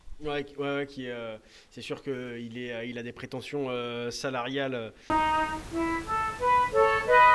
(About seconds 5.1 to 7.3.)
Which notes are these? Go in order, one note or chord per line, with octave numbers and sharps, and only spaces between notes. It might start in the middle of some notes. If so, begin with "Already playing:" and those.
Already playing: D#4
E4
A4
B4
A4 C#5
B4 D#5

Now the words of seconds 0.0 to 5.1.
Ouais, ouais, qui, euh, c'est sûr qu'il est, il a des prétentions euh, salariales euh,